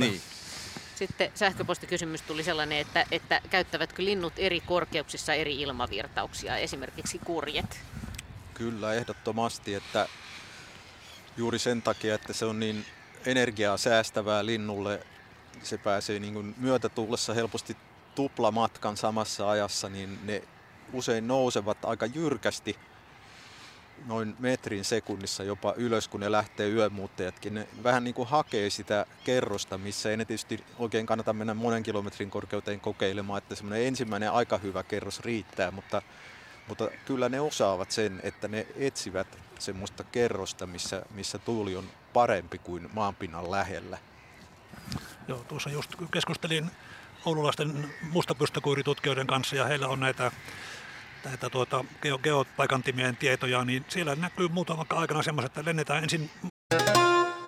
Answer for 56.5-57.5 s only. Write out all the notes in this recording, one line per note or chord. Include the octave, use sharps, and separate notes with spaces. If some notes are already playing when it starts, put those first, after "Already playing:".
E3
G#4
G#3
F4